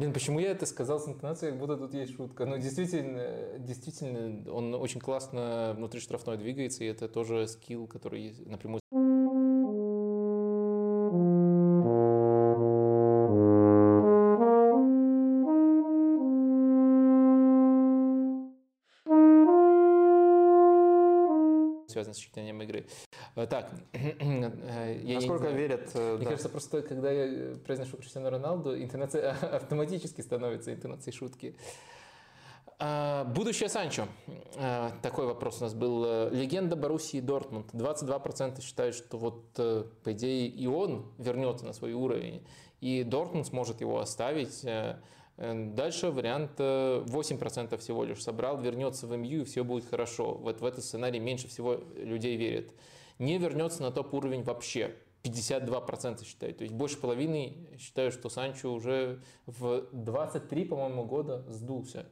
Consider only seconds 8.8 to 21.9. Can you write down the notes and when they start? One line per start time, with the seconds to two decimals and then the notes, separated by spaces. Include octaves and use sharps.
8.93 C4
9.29 C4
9.66 G#3
11.11 F3
11.83 A#2
12.55 A#2
13.28 G#2
14.01 G#3
14.38 A#3
14.73 C4
15.46 D#4
15.82 D#4
16.18 C4
19.09 D#4
19.46 F4
21.28 D#4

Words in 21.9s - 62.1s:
связан с чтением игры. Э, Так, э, я не Насколько знаю. верят? э, Мне да. кажется, просто когда я произношу Криштиану Роналду, интонация автоматически становится интонацией шутки. А, Будущее Санчо. А, Такой вопрос у нас был. Легенда Боруссии Дортмунд. 22% считают, что вот, э, по идее, и он вернется на свой уровень, и Дортмунд сможет его оставить. Э, э, Дальше вариант э, 8% всего лишь собрал, вернется в МЮ, и все будет хорошо. Вот в этот сценарий меньше всего людей верят. Не вернется на топ-уровень вообще. 52% считают. То есть больше половины считают, что Санчо уже в 23, по-моему, года сдулся.